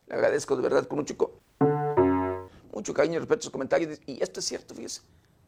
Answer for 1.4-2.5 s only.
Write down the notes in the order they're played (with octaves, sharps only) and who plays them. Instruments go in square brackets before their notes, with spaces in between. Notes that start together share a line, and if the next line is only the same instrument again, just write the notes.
[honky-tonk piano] D3
F#2